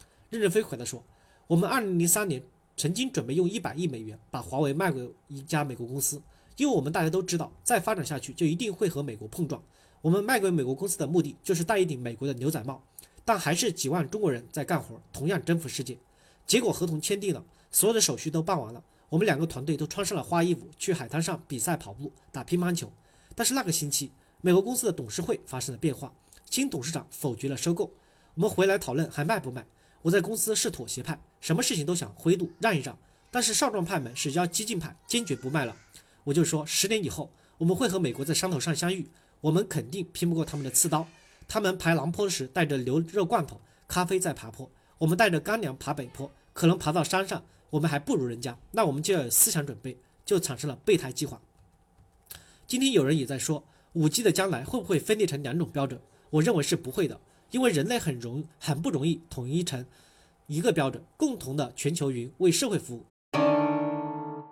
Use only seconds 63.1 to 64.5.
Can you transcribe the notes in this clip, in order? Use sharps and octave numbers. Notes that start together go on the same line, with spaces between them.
D3 D#3 A3 C#4 D4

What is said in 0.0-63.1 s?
任正非回答说：“我们二零零三年曾经准备用一百亿美元把华为卖给一家美国公司，因为我们大家都知道，再发展下去就一定会和美国碰撞。”我们卖给美国公司的目的就是戴一顶美国的牛仔帽，但还是几万中国人在干活，同样征服世界。结果合同签订了，所有的手续都办完了，我们两个团队都穿上了花衣服去海滩上比赛跑步、打乒乓球。但是那个星期，美国公司的董事会发生了变化，新董事长否决了收购。我们回来讨论还卖不卖？我在公司是妥协派，什么事情都想灰度让一让。但是少壮派们是较激进派，坚决不卖了。我就说十年以后我们会和美国在山头上相遇。我们肯定拼不过他们的刺刀。他们爬狼坡时带着牛肉罐头、咖啡在爬坡，我们带着干粮爬北坡，可能爬到山上，我们还不如人家。那我们就要有思想准备，就产生了备胎计划。今天有人也在说，五 G 的将来会不会分裂成两种标准？我认为是不会的，因为人类很容很不容易统一成一个标准，共同的全球云为社会服务。